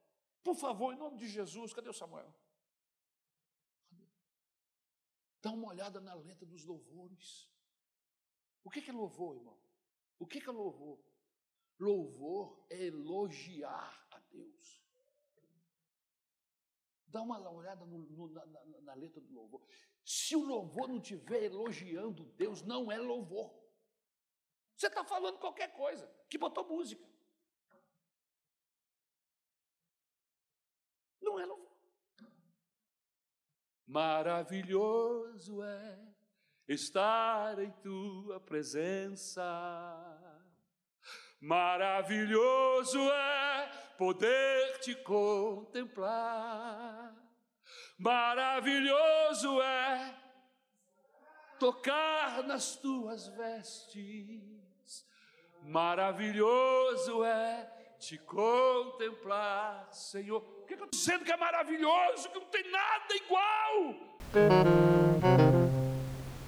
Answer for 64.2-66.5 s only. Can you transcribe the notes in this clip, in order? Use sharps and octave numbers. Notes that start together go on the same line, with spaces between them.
D#3 G#3
F#3
F3
C3 F#3
D#3
F3